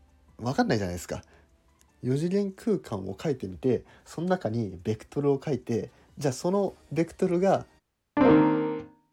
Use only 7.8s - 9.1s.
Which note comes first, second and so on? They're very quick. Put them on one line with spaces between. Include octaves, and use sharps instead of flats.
D4 C4 A#3 D#3